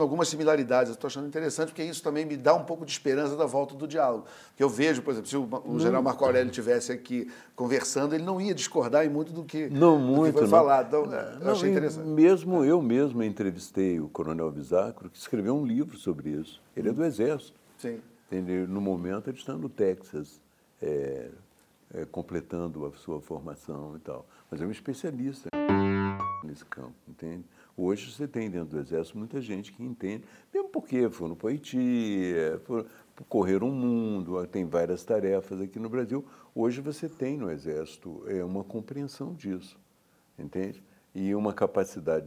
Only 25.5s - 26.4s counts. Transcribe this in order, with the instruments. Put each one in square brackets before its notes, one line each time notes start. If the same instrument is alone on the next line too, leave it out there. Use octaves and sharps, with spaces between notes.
[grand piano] D4
G2
C#6